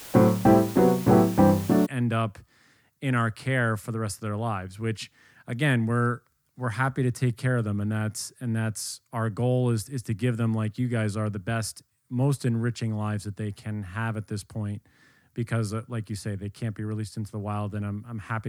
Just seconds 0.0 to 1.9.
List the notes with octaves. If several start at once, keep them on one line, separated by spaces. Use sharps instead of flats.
A2 F#3 C4
A2 G3 C4 E4 G4
C3 F#3 B3 F#4
A2 F#3 B3 E4 G4
G2 E3 G3 C4 G4
F#3 A3 D4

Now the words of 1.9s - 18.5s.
end up in our care for the rest of their lives. Which, again, we're we're happy to take care of them, and that's and that's our goal is is to give them, like you guys are, the best, most enriching lives that they can have at this point. Because, uh, like you say, they can't be released into the wild, and I'm I'm happy